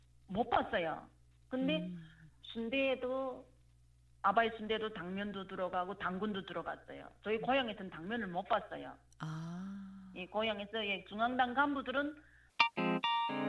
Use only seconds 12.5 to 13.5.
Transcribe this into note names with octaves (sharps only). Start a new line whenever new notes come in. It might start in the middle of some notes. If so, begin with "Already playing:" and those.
A#5 D6
F3 G#3 C4
A#5 D6
D3 G#3 C4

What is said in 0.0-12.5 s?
못 봤어요. 근데 음. 순대에도 아바이 순대도 당면도 들어가고 당근도 들어갔어요. 저희 고향에서는 당면을 못 봤어요. 아. 이 고향에서 예, 중앙당 간부들은